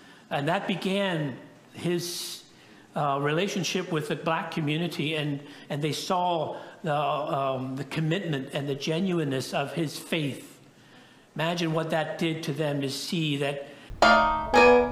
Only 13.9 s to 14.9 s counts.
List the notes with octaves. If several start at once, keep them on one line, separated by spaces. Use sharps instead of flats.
A3 D#4 D5 F5
E3 B3 A#4 D5 G#5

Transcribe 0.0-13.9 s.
And that began his uh, relationship with the black community, and, and they saw the, um, the commitment and the genuineness of his faith Imagine what that did to them to see that